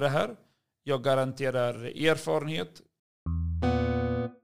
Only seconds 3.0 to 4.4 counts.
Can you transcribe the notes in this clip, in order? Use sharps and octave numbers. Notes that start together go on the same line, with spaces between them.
E2
A#2 B3 F#5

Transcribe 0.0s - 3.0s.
det här, jag garanterar erfarenhet,